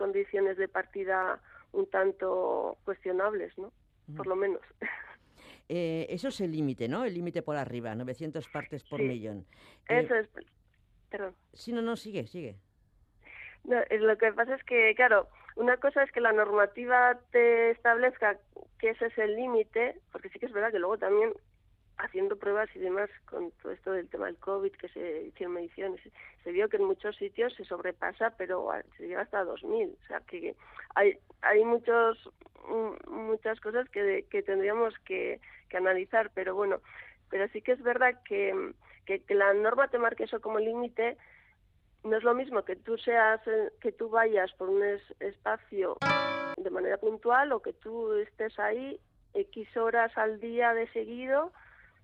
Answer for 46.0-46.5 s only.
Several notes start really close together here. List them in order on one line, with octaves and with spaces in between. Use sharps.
C#4 E4 D5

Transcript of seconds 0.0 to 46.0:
condiciones de partida un tanto cuestionables, ¿no? Por lo menos. Eh, eso es el límite, ¿no? El límite por arriba, 900 partes por millón. Eh, eso es. Perdón. Sí, no, no, sigue, sigue. No, lo que pasa es que, claro, una cosa es que la normativa te establezca que ese es el límite, porque sí que es verdad que luego también haciendo pruebas y demás con todo esto del tema del COVID, que se hicieron mediciones, se vio que en muchos sitios se sobrepasa, pero se llega hasta 2.000. O sea, que hay, hay muchos, mm, muchas cosas que, que tendríamos que, analizar, pero bueno, pero sí que es verdad que, que, la norma te marque eso como límite, no es lo mismo que tú seas que tú vayas por un espacio